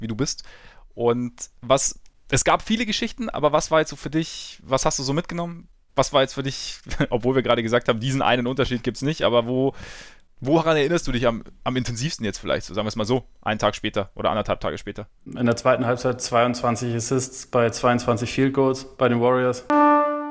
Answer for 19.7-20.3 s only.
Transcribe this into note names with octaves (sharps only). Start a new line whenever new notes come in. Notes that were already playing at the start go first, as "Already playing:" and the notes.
Already playing: D4